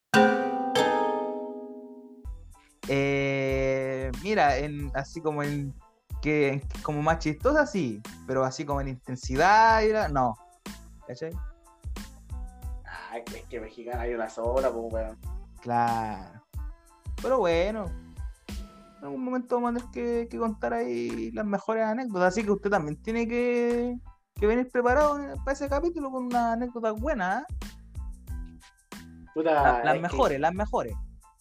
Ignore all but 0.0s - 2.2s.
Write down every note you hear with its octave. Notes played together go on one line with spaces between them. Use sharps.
A3 B3 C4 G4 G#4 C5
D#4 G#4 A4 B4